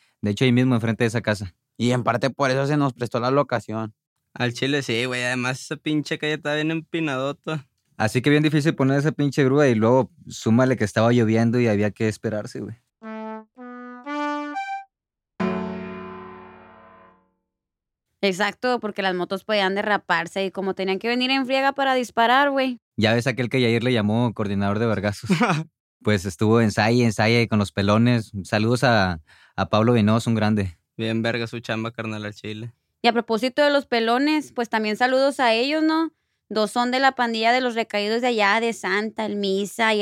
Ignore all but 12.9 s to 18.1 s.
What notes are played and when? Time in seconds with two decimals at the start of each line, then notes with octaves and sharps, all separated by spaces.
13.02 A3
13.58 B3
14.06 D4
14.53 G5
15.40 A1 F#2 F#3 A3